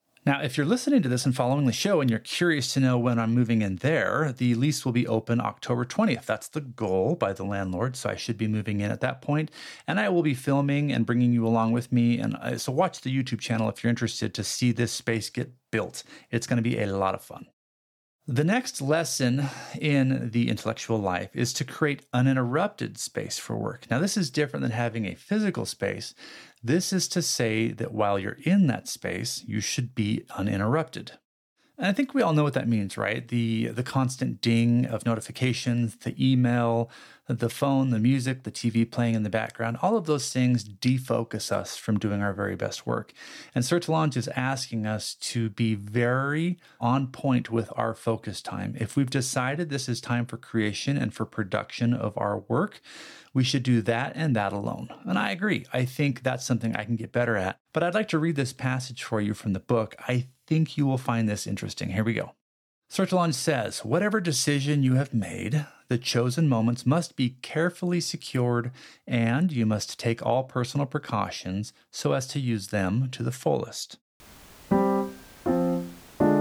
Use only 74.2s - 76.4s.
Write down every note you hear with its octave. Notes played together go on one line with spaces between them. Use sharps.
G3 C4 G4
F3 C4 F4
D3 G#3 D4 F4